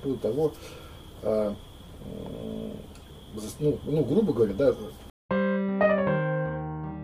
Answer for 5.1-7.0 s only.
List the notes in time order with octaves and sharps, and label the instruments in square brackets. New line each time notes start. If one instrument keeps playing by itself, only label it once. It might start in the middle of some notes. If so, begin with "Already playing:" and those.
[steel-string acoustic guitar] G3 [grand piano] C5
[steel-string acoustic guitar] C4
[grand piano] D#5
D5
C#5
[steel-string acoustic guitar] D#3 [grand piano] C5
[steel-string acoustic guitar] D#2
G3